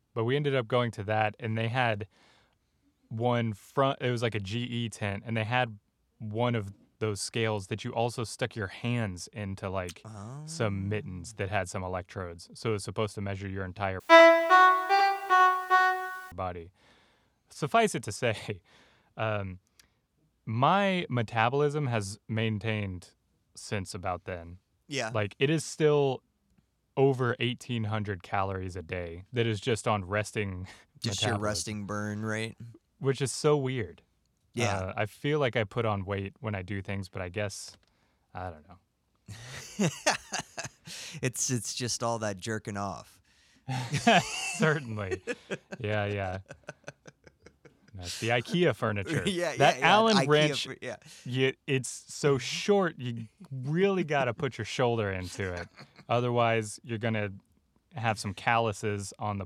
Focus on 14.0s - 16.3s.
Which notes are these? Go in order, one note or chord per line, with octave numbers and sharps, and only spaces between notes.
E4
F#4
G4
F#4
F#4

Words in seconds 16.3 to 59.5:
body. Suffice it to say, um, my metabolism has maintained since about then. Yeah. Like it is still over 1800 calories a day that is just on resting just your resting burn rate. which is so weird Yeah. Uh, i feel like i put on weight when i do things but i guess i don't know It's it's just all that jerking off. certainly yeah yeah That's the ikea furniture yeah, that yeah, yeah. allen wrench yeah. you, it's so short you really got to put your shoulder into it otherwise you're gonna have some calluses on the